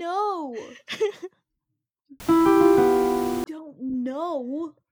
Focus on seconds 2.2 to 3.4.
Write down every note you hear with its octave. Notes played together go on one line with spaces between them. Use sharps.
E4
G4
F4
B3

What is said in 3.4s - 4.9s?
don't know.